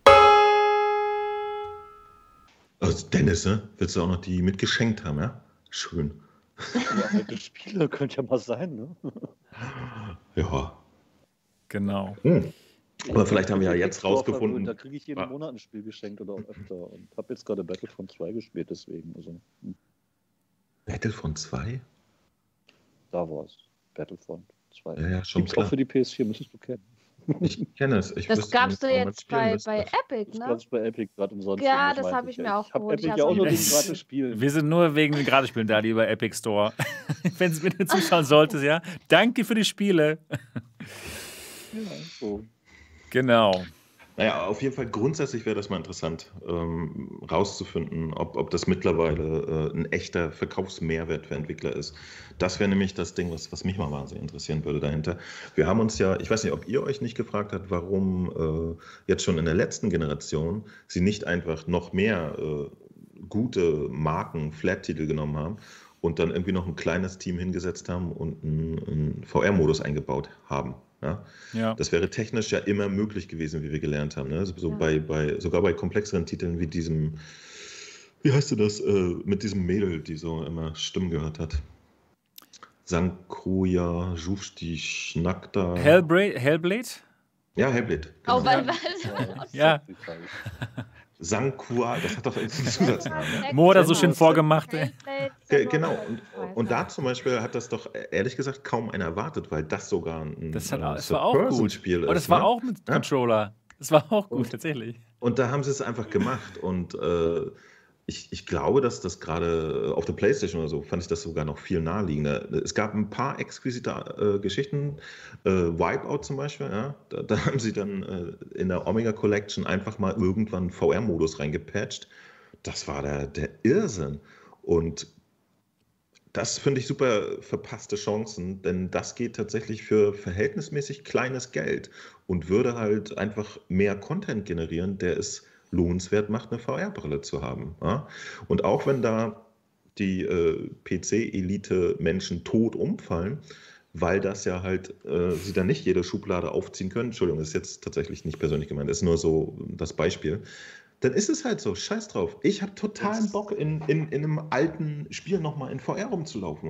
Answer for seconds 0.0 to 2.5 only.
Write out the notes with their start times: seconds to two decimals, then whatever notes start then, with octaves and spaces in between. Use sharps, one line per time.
0.06 G#4 C#5 D#6 E6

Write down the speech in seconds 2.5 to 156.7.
Also Dennis, ne? willst du auch noch die mitgeschenkt haben, ja? Schön. Ja, alte Spiele könnte ja mal sein, ne? Ja. Genau. Hm. Aber vielleicht haben wir ja jetzt rausgefunden. Da kriege ich jeden ah. Monat ein Spiel geschenkt oder auch öfter. Und habe jetzt gerade Battlefront 2 gespielt, deswegen. Also, hm. Battlefront 2? Da war es. Battlefront 2. Ja, ja, schon Gibt's klar. auch für die PS4, müsstest du kennen. Ich kenne es. Ich das gab es doch jetzt bei, bei Epic, ne? Das bei Epic gerade umsonst. Ja, das habe ich mir auch geholt. Ich habe Epic ja auch nur den gratis Spielen. Wir sind nur wegen den Gratis-Spielen da, lieber Epic Store. Wenn es mir zuschauen solltest, ja. Danke für die Spiele. ja, so. Genau. Naja, auf jeden Fall grundsätzlich wäre das mal interessant, ähm, rauszufinden, ob, ob das mittlerweile äh, ein echter Verkaufsmehrwert für Entwickler ist. Das wäre nämlich das Ding, was, was mich mal wahnsinnig interessieren würde dahinter. Wir haben uns ja, ich weiß nicht, ob ihr euch nicht gefragt habt, warum äh, jetzt schon in der letzten Generation sie nicht einfach noch mehr äh, gute Marken, Flat-Titel genommen haben und dann irgendwie noch ein kleines Team hingesetzt haben und einen, einen VR-Modus eingebaut haben. Ja? ja? Das wäre technisch ja immer möglich gewesen, wie wir gelernt haben. Ne? So ja. bei, bei, sogar bei komplexeren Titeln wie diesem Wie heißt du das äh, mit diesem Mädel, die so immer Stimmen gehört hat? Sankruja, Jufti, Schnackta. Hellblade? Hellblade? Ja, Hellblade. Genau. Oh, weil, weil, ja. Sankua, das hat doch einen Zusatznamen. Ne? Mo hat so schön vorgemacht. Ey. Genau, und, und, da zum Beispiel hat das doch ehrlich gesagt kaum einer erwartet, weil das sogar ein das, hat, äh, das war auch gut. Spiel ist. Und das war ne? auch mit Controller. Das war auch gut, und, tatsächlich. Und da haben sie es einfach gemacht und äh, ich, ich, glaube, dass das gerade auf der Playstation oder so, fand ich das sogar noch viel naheliegender. Es gab ein paar exquisite äh, Geschichten, äh, Wipeout zum Beispiel, ja, da, da haben sie dann äh, in der Omega Collection einfach mal irgendwann VR-Modus reingepatcht. Das war der, der Irrsinn. Und das finde ich super verpasste Chancen, denn das geht tatsächlich für verhältnismäßig kleines Geld und würde halt einfach mehr Content generieren, der ist lohnenswert macht, eine VR-Brille zu haben. Ja? Und auch wenn da die äh, PC-Elite-Menschen tot umfallen, weil das ja halt äh, sie dann nicht jede Schublade aufziehen können. Entschuldigung, das ist jetzt tatsächlich nicht persönlich gemeint, das ist nur so das Beispiel dann ist es halt so, scheiß drauf. Ich habe totalen Bock, in, in, in einem alten Spiel nochmal in VR rumzulaufen.